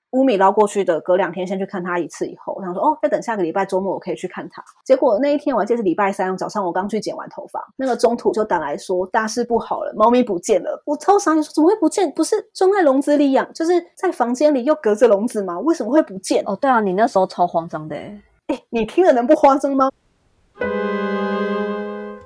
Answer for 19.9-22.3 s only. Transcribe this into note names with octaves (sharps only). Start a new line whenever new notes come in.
G3 G#3 G#4 B4 C5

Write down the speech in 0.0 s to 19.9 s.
乌米捞过去的，隔两天先去看他一次，以后我想说哦，再等下个礼拜周末我可以去看他。结果那一天我还记得是礼拜三早上，我刚去剪完头发，那个中途就打来说大事不好了，猫咪不见了。我超傻你，说怎么会不见？不是装在笼子里养，就是在房间里又隔着笼子吗？为什么会不见？哦，对啊，你那时候超慌张的。哎，你听了能不慌张吗？